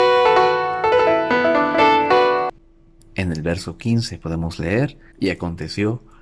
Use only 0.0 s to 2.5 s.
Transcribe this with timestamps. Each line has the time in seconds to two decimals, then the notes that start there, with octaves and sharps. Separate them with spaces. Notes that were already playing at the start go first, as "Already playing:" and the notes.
Already playing: F#4 B4
0.25 A4
0.36 F#4
0.84 A4
0.92 B4
0.99 A4
1.07 E4
1.31 B3
1.44 E4
1.55 D4
1.74 E4
1.78 D4 A4
2.10 F#4 B4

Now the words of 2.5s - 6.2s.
En el verso 15 podemos leer, y aconteció